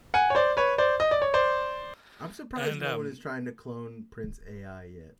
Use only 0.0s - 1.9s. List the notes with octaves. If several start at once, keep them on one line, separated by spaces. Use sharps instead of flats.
F#5 G#5
C#5
C5 D5
B4 C#5
C5 D5
D#5
D5
C#5
C5 D5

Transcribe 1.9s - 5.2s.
I'm surprised And, no one um, is trying to clone Prince AI yet.